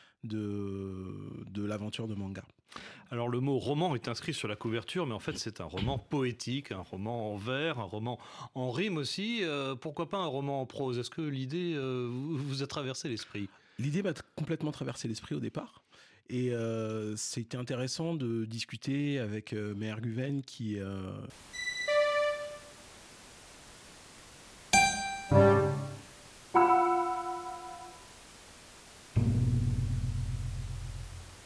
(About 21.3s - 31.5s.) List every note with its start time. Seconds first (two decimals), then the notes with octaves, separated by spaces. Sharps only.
21.53 B6
21.88 D5
24.73 G5
25.31 G#2 C#3 G3 C#4 A5
26.54 F4 F#5 B5 E6
29.16 F1 G#2 B2 A#3